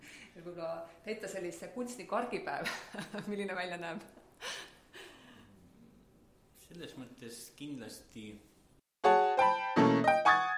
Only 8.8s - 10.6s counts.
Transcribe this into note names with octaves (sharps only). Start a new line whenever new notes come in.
F#4 G#4 C#5 F#5 A5
C5 G5 A5 B5
B2 E3 A3 A#3 C#4 A4
D#5 G5
F#5 G#5 C#6 D#6 G#6 A6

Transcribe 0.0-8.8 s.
võib-olla täita sellise kunstniku argipäev milline välja näeb? selles mõttes kindlasti